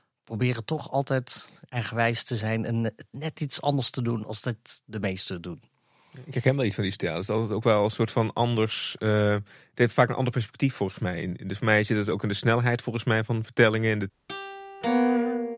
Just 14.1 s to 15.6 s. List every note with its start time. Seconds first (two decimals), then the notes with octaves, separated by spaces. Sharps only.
14.30 G4
14.83 A#3 B3 C#5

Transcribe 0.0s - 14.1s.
proberen toch altijd eigenwijs te zijn en net iets anders te doen als dat de meesten doen. Ik herken wel iets van die stijl. Het is altijd ook wel een soort van anders. Uh, het heeft vaak een ander perspectief volgens mij. Dus voor mij zit het ook in de snelheid volgens mij van vertellingen en de